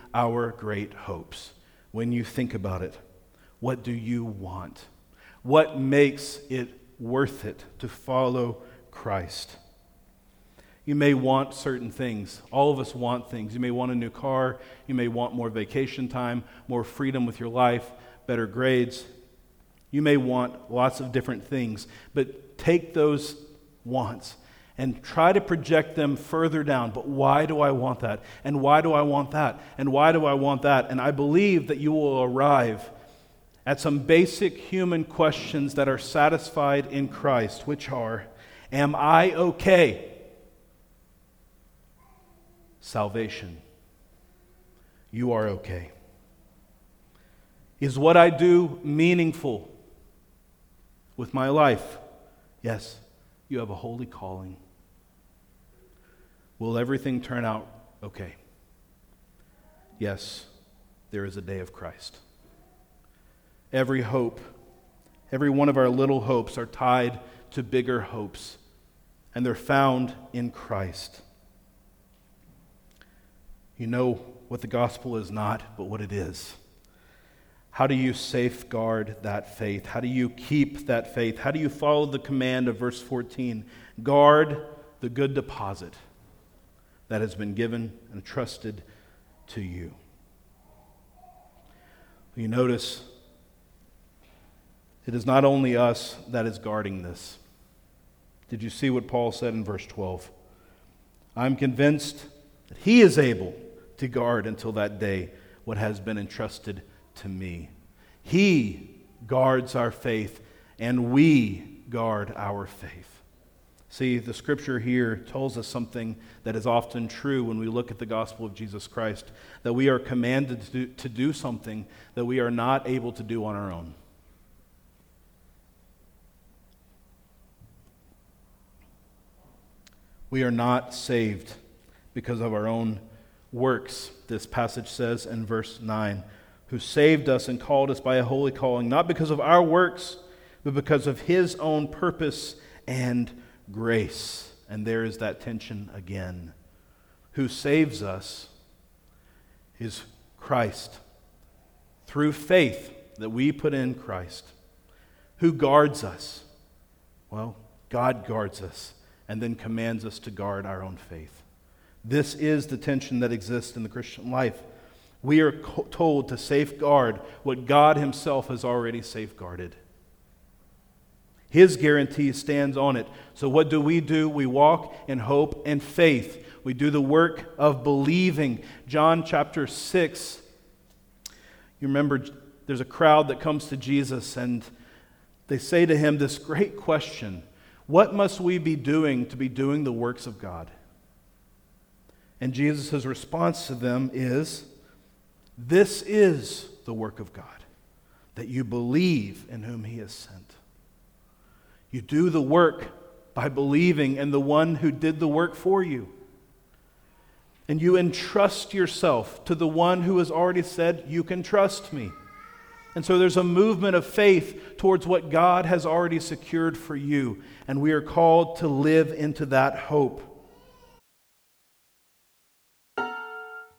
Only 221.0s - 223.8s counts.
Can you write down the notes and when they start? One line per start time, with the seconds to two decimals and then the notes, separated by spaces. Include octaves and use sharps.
222.98 A4 F#5 A#5 F6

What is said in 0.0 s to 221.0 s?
our great hopes. When you think about it, what do you want? What makes it worth it to follow Christ? You may want certain things. All of us want things. You may want a new car. You may want more vacation time, more freedom with your life, better grades. You may want lots of different things. But take those wants and try to project them further down. But why do I want that? And why do I want that? And why do I want that? And I believe that you will arrive at some basic human questions that are satisfied in Christ, which are Am I okay? Salvation. You are okay. Is what I do meaningful with my life? Yes, you have a holy calling. Will everything turn out okay? Yes, there is a day of Christ every hope, every one of our little hopes are tied to bigger hopes, and they're found in Christ. You know what the gospel is not, but what it is. How do you safeguard that faith? How do you keep that faith? How do you follow the command of verse 14? Guard the good deposit that has been given and trusted to you. You notice it is not only us that is guarding this. Did you see what Paul said in verse 12? I'm convinced that he is able to guard until that day what has been entrusted to me. He guards our faith, and we guard our faith. See, the scripture here tells us something that is often true when we look at the gospel of Jesus Christ that we are commanded to do, to do something that we are not able to do on our own. We are not saved because of our own works, this passage says in verse 9, who saved us and called us by a holy calling, not because of our works, but because of his own purpose and grace. And there is that tension again. Who saves us is Christ through faith that we put in Christ. Who guards us? Well, God guards us and then commands us to guard our own faith. This is the tension that exists in the Christian life. We are co- told to safeguard what God Himself has already safeguarded. His guarantee stands on it. So, what do we do? We walk in hope and faith. We do the work of believing. John chapter 6. You remember, there's a crowd that comes to Jesus and they say to him this great question what must we be doing to be doing the works of God? And Jesus' response to them is This is the work of God, that you believe in whom He has sent. You do the work by believing in the one who did the work for you. And you entrust yourself to the one who has already said, You can trust me. And so there's a movement of faith towards what God has already secured for you. And we are called to live into that hope.